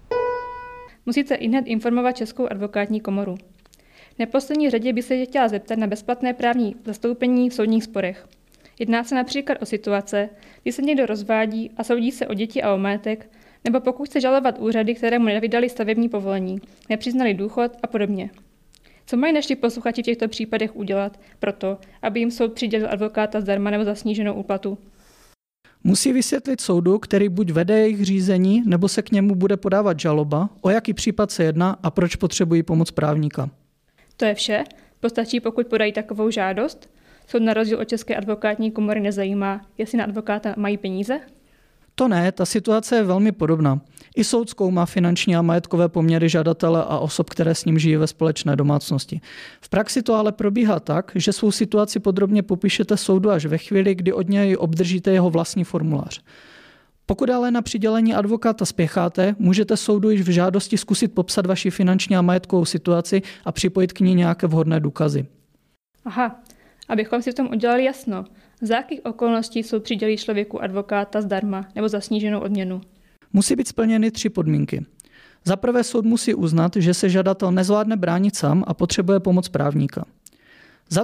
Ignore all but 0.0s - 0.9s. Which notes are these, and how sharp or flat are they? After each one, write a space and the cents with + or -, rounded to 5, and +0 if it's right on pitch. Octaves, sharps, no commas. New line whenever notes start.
B4 -10